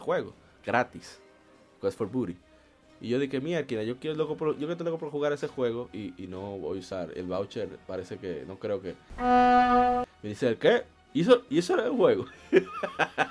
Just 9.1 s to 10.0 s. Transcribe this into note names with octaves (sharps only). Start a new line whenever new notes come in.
B3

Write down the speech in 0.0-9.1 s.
juego, gratis. Quest for Booty. Y yo dije, mira, yo quiero loco por, yo que loco jugar ese juego y, y, no voy a usar el voucher. Parece que no creo que.